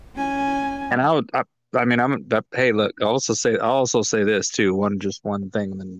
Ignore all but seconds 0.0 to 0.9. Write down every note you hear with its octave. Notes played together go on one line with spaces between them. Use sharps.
C#4 G#5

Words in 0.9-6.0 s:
and I'll I, I mean I'm I, hey look I'll also say I'll also say this too one just one thing and then